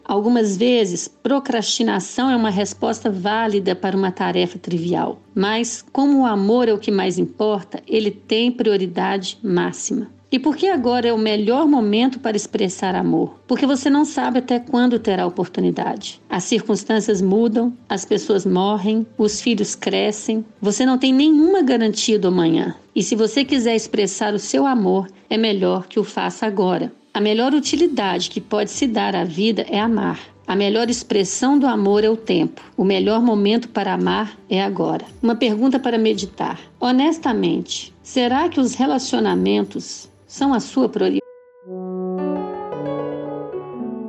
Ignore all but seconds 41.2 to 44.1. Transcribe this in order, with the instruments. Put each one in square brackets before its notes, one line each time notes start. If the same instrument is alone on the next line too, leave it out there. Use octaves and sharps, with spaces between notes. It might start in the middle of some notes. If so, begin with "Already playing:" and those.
Already playing: [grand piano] B4
[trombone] F#3
[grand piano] D4
G#4
G#4
[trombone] D3 [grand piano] B4
[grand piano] C#5
B4
B4
G#4
F#4
B3
A3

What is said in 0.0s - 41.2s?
Algumas vezes, procrastinação é uma resposta válida para uma tarefa trivial, mas como o amor é o que mais importa, ele tem prioridade máxima. E por que agora é o melhor momento para expressar amor? Porque você não sabe até quando terá oportunidade. As circunstâncias mudam, as pessoas morrem, os filhos crescem, você não tem nenhuma garantia do amanhã. E se você quiser expressar o seu amor, é melhor que o faça agora. A melhor utilidade que pode se dar à vida é amar. A melhor expressão do amor é o tempo. O melhor momento para amar é agora. Uma pergunta para meditar. Honestamente, será que os relacionamentos são a sua